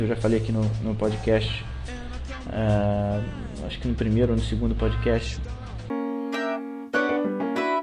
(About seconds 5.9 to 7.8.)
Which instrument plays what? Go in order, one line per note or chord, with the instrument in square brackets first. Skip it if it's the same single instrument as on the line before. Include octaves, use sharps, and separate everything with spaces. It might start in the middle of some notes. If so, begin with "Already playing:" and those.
Already playing: [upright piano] A#3 C#4
[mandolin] D4 A#4 E5 G5
[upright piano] B3 D4 [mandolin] C#4 G4 C#5 F#5
[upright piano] B3 D4
G3 B3
A#3 C#4
[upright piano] D4 F#4 [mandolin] E4 B4 E5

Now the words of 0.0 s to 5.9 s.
Eu já falei aqui no, no podcast, uh, acho que no primeiro ou no segundo podcast,